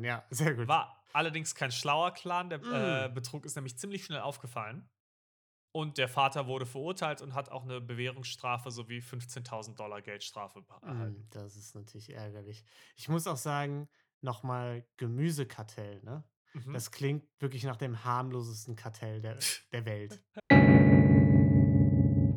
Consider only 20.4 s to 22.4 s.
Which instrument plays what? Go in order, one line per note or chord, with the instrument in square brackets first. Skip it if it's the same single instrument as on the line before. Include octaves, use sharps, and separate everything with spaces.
[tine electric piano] D2 G2 C3 C#4 B6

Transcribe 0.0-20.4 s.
Ja, sehr gut. War allerdings kein schlauer Plan. Der äh, Mm. Betrug ist nämlich ziemlich schnell aufgefallen. Und der Vater wurde verurteilt und hat auch eine Bewährungsstrafe sowie 15.000 Dollar Geldstrafe be- erhalten. Das ist natürlich ärgerlich. Ich muss auch sagen, nochmal Gemüsekartell, ne? Mhm. Das klingt wirklich nach dem harmlosesten Kartell der, der Welt.